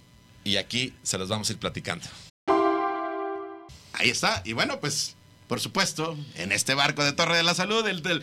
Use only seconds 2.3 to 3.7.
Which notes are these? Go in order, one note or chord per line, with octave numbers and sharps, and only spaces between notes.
E4 G4 F5 C6 D6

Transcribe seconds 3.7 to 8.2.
Ahí está. Y bueno, pues, por supuesto, en este barco de Torre de la Salud, el,